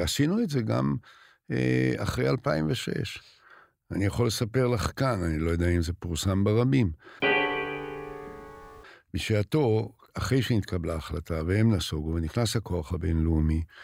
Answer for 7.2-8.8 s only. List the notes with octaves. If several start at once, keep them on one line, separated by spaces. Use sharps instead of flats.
D3 G4 G#4 B4 C#5 G5